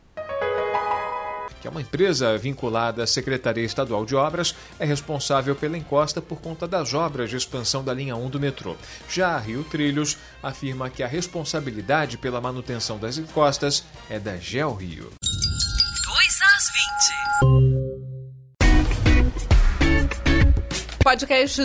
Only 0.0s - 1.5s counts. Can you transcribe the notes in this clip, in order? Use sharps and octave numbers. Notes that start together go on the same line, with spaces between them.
D#5
C#5
G#4 B4
B4 D#5
G#5 B5
G#5 B5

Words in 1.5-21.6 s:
que é uma empresa vinculada à Secretaria Estadual de Obras, é responsável pela encosta por conta das obras de expansão da linha 1 do metrô. Já a Rio Trilhos afirma que a responsabilidade pela manutenção das encostas é da Gel Rio. 2 às 20. Podcast